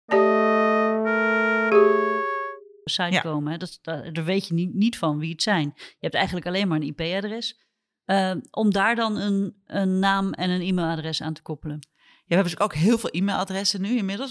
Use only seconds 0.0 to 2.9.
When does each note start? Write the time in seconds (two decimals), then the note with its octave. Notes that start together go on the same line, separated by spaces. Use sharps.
0.11 A3 G4 D5 D#5 A5
1.06 A#4
1.72 G4 G#4 C#5